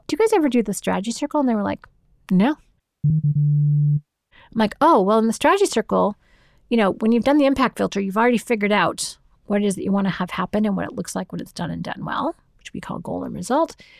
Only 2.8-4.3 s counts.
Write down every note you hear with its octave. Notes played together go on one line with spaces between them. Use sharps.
D3
D#3
D3
D3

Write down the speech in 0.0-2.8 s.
do you guys ever do the strategy circle? And they were like, No. I'm